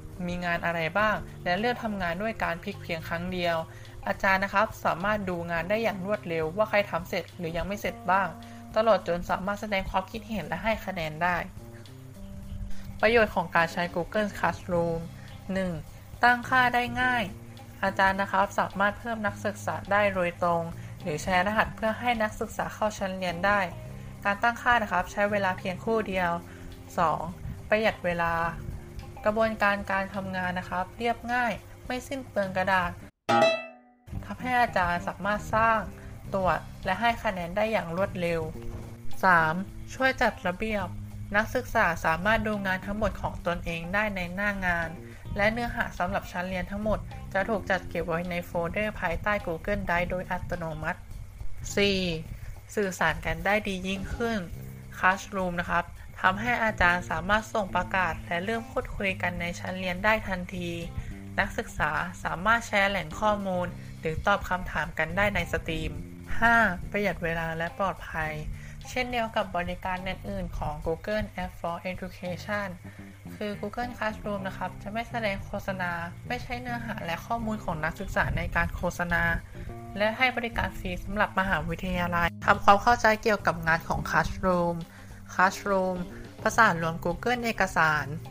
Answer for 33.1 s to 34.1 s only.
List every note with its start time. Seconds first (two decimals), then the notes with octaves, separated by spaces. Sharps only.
33.29 A#2 E5
33.42 E5